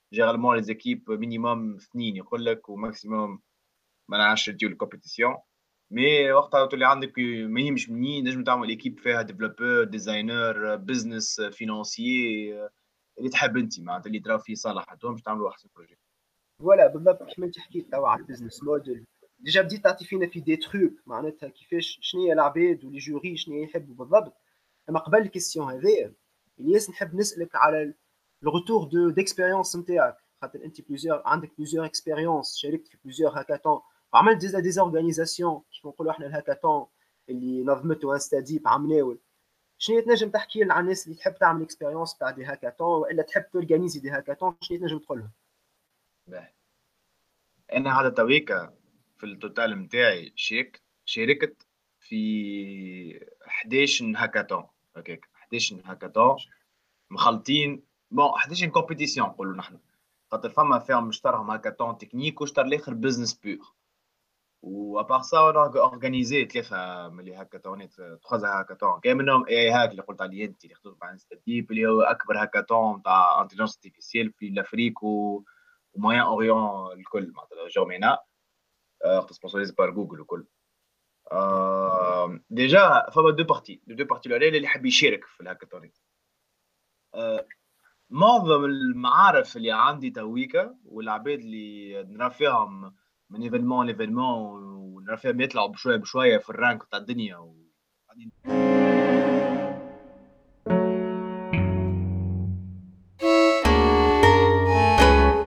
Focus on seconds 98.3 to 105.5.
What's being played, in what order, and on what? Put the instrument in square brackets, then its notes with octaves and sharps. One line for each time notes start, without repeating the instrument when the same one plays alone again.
[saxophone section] G#2 C#3 [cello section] G3 C4 D4
[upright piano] F#3 A3
[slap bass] F#2 E3
[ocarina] E4 [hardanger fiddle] C#5 E5
[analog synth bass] D2 [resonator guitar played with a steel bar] A#3 [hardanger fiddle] D4 F#4 [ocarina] G#4
[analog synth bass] F#2 [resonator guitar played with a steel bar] A#4
[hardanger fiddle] A3 G#5
[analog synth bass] C#2 [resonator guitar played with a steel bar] F#3 C#4 B4 [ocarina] G#4